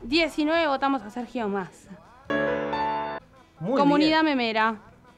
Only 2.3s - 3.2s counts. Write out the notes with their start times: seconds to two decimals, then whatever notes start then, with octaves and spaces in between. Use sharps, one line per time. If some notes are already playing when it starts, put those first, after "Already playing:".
Already playing: D2 D3 A3 D4 C#5
2.47 B4
2.73 A5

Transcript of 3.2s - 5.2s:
Muy Comunidad bien. memera.